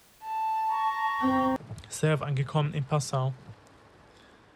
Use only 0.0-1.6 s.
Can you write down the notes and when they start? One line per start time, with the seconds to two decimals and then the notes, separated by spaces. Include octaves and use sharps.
0.23 A5
0.69 A#5 C#6
1.21 C4 G5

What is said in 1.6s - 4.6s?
safe angekommen in Passau